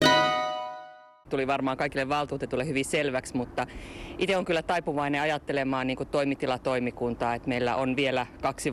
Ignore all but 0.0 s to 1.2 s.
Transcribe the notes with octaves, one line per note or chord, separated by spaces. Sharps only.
D#5 F#5 B5